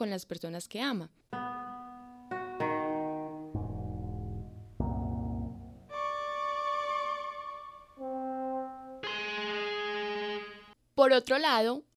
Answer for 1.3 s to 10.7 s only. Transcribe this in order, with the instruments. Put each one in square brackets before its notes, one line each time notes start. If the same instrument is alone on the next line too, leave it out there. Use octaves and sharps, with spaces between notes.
[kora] B3
F#4
D#3
[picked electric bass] E1 G#2
C2 F#2 A#2
[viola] D5 C#6
[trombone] C4
[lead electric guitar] G#4 C6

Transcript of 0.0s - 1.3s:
con las personas que ama.